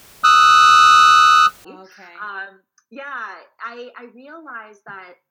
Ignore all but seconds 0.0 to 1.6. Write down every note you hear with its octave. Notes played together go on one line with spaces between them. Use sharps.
D#6 E6 F#6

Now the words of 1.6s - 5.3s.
Okay. Um, yeah, I, I realized that